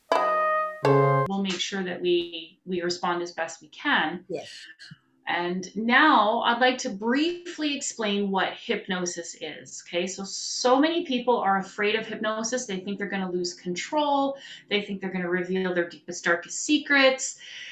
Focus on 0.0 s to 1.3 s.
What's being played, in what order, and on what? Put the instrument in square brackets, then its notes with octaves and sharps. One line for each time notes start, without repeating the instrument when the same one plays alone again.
[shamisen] F#3 E4 [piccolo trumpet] D#5
[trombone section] C#3 [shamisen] A4 C#5 [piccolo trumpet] C5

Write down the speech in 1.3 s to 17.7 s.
we'll make sure that we, we respond as best we can. Yes. And now I'd like to briefly explain what hypnosis is. Okay, so so many people are afraid of hypnosis. They think they're going to lose control. They think they're going to reveal their deepest, darkest secrets,